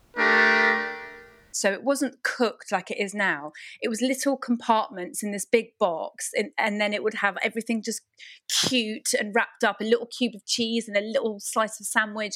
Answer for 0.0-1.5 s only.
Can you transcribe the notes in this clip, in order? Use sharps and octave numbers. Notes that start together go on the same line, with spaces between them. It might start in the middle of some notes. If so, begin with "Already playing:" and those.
A3 D4 G4 A#4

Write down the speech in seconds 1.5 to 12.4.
So it wasn't cooked like it is now. It was little compartments in this big box, and, and then it would have everything just cute and wrapped up a little cube of cheese and a little slice of sandwich